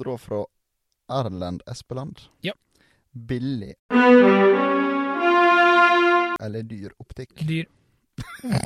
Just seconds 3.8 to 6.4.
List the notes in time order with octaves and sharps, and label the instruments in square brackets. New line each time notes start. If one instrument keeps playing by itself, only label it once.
[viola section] B3
G3
C#4
F4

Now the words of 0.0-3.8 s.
da fra Erlend Espeland. Ja. Billig